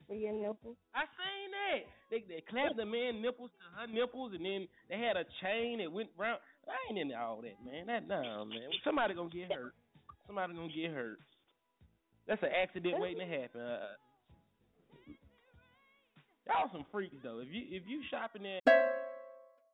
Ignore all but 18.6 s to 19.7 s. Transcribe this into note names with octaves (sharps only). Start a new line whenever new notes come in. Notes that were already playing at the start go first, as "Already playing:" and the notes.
C5 C#5 E5